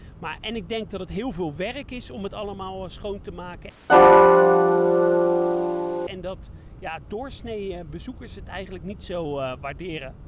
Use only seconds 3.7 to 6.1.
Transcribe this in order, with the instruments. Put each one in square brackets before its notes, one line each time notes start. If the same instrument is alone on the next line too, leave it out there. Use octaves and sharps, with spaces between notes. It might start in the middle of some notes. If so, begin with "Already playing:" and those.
[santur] F3 G3 D4 F#5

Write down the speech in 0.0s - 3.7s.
Maar, en ik denk dat het heel veel werk is om het allemaal schoon te maken.